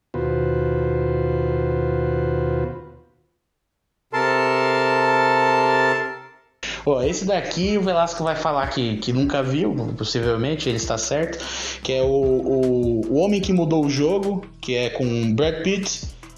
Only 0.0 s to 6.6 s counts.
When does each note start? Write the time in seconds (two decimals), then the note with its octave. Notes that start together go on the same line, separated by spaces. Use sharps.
0.14 D#2 B2 F4 F#4 B4 C5
4.13 C3 A4 A#4 A5 C6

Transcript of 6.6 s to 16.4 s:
Ó, esse daqui o Velasco vai falar que, que nunca viu, possivelmente, ele está certo. Que é o, o, o Homem que Mudou o Jogo, que é com Brad Pitt.